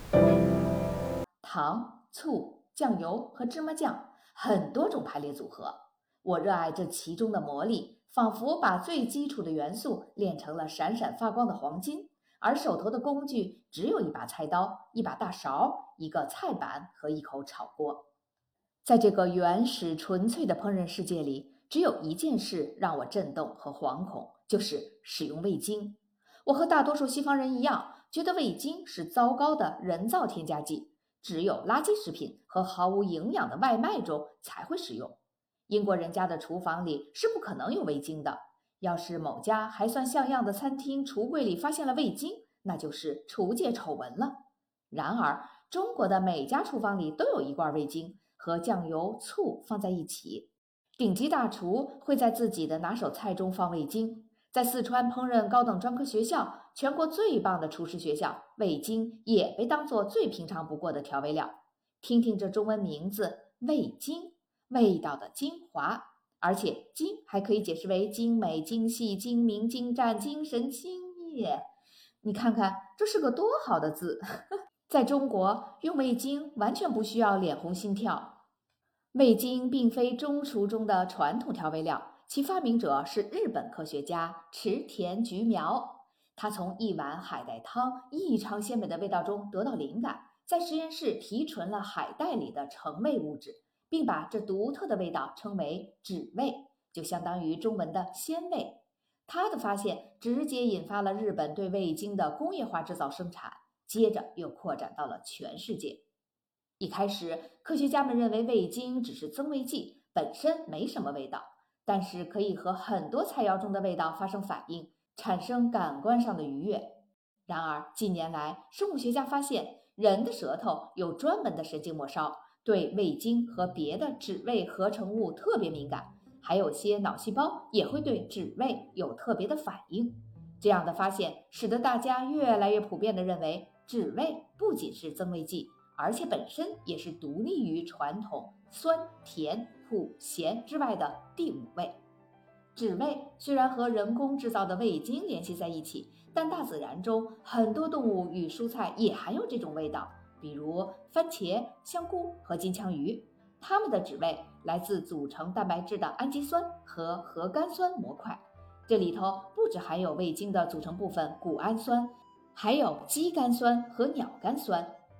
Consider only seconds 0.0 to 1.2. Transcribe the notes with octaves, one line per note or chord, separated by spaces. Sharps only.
F2 C3 E3 G3 D5